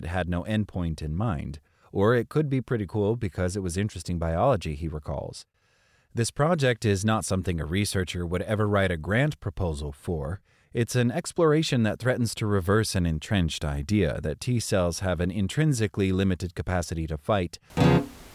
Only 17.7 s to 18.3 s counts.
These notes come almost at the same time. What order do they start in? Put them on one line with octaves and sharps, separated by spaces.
E2 C#3 F3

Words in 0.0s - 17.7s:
had no endpoint in mind, or it could be pretty cool because it was interesting biology, he recalls. This project is not something a researcher would ever write a grant proposal for. It's an exploration that threatens to reverse an entrenched idea that T cells have an intrinsically limited capacity to fight